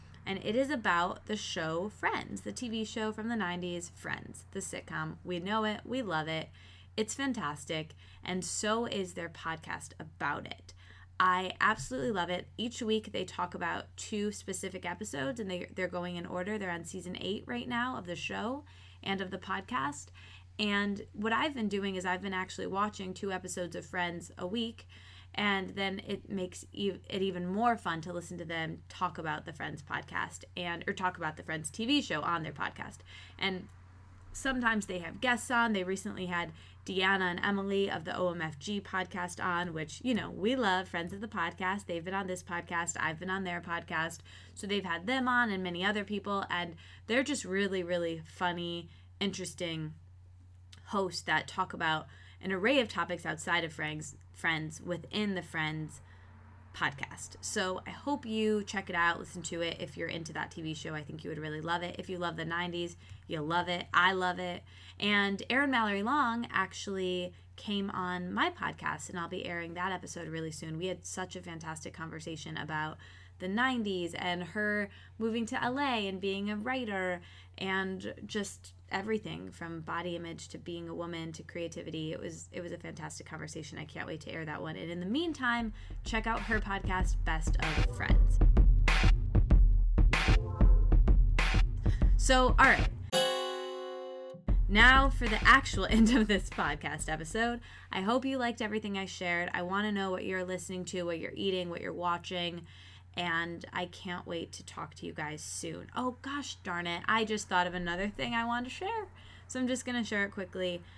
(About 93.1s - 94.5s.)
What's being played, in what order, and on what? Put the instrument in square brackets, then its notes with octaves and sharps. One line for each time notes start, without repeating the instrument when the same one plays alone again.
[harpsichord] C4 F#4 G#4 E5 F#5 G#5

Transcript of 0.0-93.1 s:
and it is about the show Friends, the TV show from the 90s, Friends, the sitcom. We know it, we love it. It's fantastic, and so is their podcast about it. I absolutely love it. Each week they talk about two specific episodes and they they're going in order. They're on season 8 right now of the show and of the podcast. And what I've been doing is I've been actually watching two episodes of Friends a week and then it makes it even more fun to listen to them talk about the Friends podcast and or talk about the Friends TV show on their podcast. And sometimes they have guests on. They recently had Deanna and Emily of the OMFG podcast on, which, you know, we love friends of the podcast. They've been on this podcast. I've been on their podcast. So they've had them on and many other people. And they're just really, really funny, interesting hosts that talk about an array of topics outside of friends friends within the friends podcast. So I hope you check it out, listen to it. If you're into that TV show, I think you would really love it. If you love the 90s, you'll love it. I love it. And Erin Mallory Long actually came on my podcast, and I'll be airing that episode really soon. We had such a fantastic conversation about the 90s and her moving to LA and being a writer and just everything from body image to being a woman to creativity. It was it was a fantastic conversation. I can't wait to air that one. And in the meantime, check out her podcast Best of Friends. So, all right.